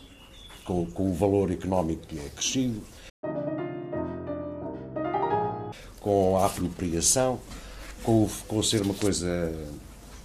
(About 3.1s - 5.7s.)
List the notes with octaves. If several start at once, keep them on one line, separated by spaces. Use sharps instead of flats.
D2 C3 F3 D#4 D#5
D4 D5
D#4 D#5
F4 F5
F1 F2 C3 D#4 D#5
D4 D5
C2 C3 D#3
D#4 D#5
F4 F5
G4 G5
A#4 A#5
A#1 G#2 F3 G#4 G#5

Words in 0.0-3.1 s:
Com, com o valor económico que é crescido,